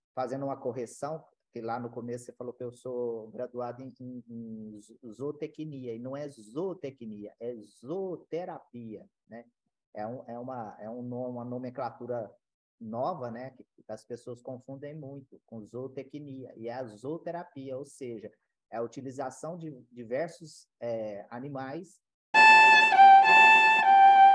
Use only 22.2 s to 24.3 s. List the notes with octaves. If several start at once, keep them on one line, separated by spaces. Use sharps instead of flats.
A5
G5
A5
G5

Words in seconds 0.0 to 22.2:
fazendo uma correção, que lá no começo você falou que eu sou graduado em, em, em zootecnia, e não é zootecnia, é zooterapia, né? É, um, é, uma, é um, uma nomenclatura nova, né? Que as pessoas confundem muito com zootecnia, e é a zooterapia, ou seja, é a utilização de diversos é, animais